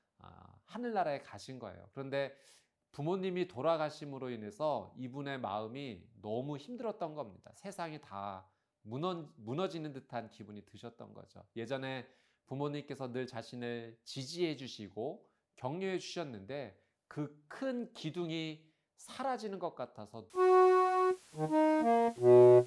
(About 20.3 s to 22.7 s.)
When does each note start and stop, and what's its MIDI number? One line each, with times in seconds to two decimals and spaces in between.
20.36 21.10 66
21.35 21.45 51
21.49 21.81 63
21.81 22.07 58
22.18 22.58 47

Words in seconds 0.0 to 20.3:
어, 하늘나라에 가신 거예요. 그런데 부모님이 돌아가심으로 인해서 이분의 마음이 너무 힘들었던 겁니다. 세상이 다 무너, 무너지는 듯한 기분이 드셨던 거죠. 예전에 부모님께서 늘 자신을 지지해 주시고 격려해 주셨는데 그큰 기둥이 사라지는 것 같아서